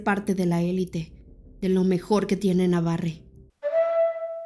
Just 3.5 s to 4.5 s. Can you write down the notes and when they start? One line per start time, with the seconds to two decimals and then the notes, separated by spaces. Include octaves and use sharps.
3.62 D5
3.70 E5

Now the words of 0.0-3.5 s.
parte de la élite, de lo mejor que tiene Navarre,